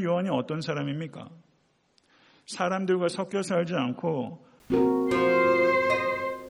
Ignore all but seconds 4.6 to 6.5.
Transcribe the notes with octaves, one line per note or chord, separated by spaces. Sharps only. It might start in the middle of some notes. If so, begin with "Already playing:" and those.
C4 F#4 A#4
F3 F#4 C5
D#5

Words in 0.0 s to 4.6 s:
요한이 어떤 사람입니까? 사람들과 섞여 살지 않고